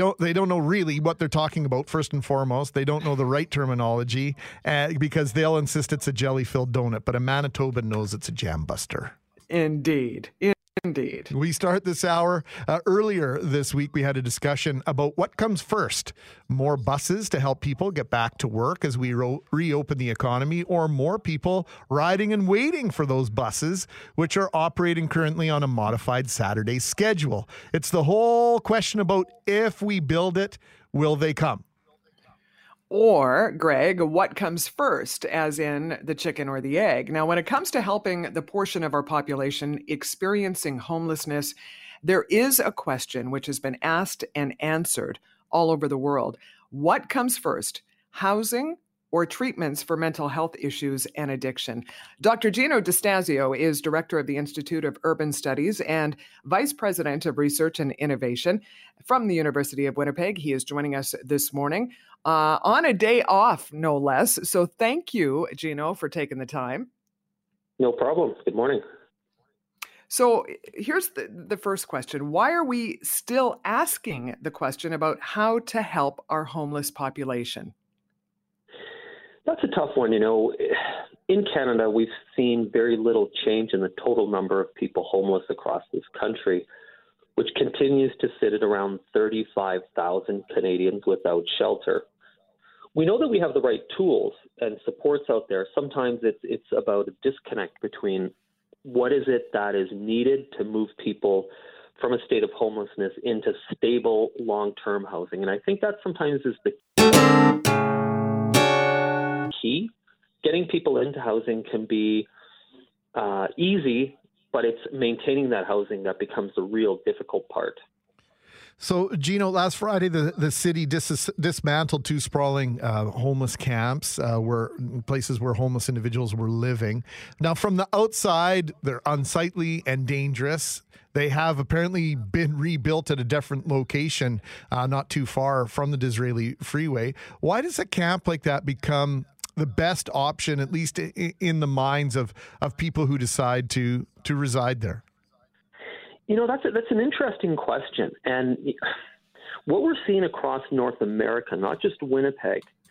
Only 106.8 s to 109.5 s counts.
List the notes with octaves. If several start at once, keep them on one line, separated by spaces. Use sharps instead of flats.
G3 A3 F#4
D3 G#3 C4 D4 A#4
A2 C#3
C#3 D4 F#4 C#5